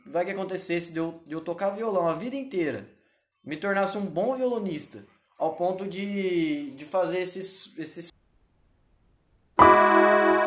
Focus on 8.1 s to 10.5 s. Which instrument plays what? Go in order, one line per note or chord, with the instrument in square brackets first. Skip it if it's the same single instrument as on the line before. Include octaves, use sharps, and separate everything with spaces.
[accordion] G#3 E4 F#4 [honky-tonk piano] B5 D6